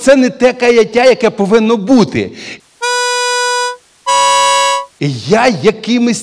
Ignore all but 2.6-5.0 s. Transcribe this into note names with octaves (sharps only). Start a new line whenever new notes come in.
B4
C#5 B5